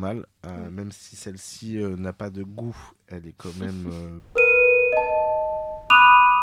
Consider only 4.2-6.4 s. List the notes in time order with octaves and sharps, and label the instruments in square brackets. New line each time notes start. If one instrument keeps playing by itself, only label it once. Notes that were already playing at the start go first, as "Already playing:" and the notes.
[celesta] A#4 B4 D#7
D#5 A5
B5 D6 D#6 F#6 D#7 F7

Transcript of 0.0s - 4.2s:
mal. Euh, même si celle-ci euh, n'a pas de goût, elle est quand même